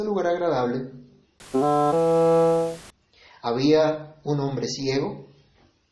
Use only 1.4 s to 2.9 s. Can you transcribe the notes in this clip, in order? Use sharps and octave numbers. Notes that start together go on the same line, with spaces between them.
C3
D3
E3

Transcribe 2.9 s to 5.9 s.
había un hombre ciego